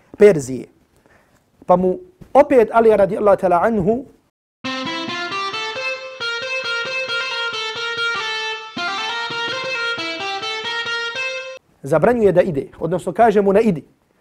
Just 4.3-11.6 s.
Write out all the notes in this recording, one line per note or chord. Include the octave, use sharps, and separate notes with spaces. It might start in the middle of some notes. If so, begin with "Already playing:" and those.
C4
E4
F4
G4
A4
C5
A#4
C5
A#4
C5
A#4
C5
A#4
A4
A#4
A#4
G4
A4
F4
G4
A4
A#4
A#4
A#4
C5
C5
A#4
E4
G4
A4
A#4
A#4
C5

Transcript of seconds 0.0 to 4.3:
Perzije. Pa mu opet Ali radijallahu ta'ala anhu